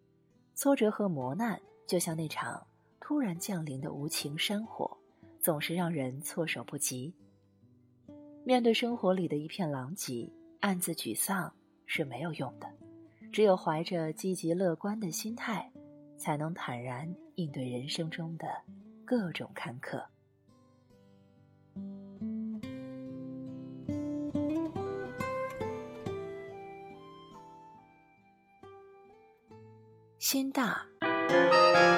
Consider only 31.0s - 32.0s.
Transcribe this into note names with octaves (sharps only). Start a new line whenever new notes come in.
E4 G4 B4
F3 C#4 F4 B4 C6
D#5 A#5 D#6 E6
F3 F4 G4 B4 D5 F5 G#5